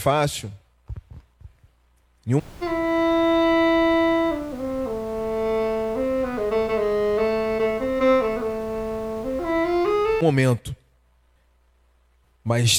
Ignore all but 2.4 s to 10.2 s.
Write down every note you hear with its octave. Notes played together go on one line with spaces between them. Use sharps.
F4
E4
D4
B3
C4
A3
C4
B3
G#3
A3
A3
G#3
A3
A3
C4
C4
A3
B3
A3
C4
F4
E4
F4
G#4
A4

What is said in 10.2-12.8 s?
momento. Mas